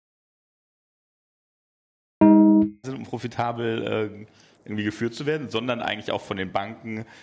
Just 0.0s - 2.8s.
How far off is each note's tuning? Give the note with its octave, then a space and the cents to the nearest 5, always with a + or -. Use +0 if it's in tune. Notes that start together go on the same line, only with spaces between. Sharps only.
G#3 -30 D#4 +25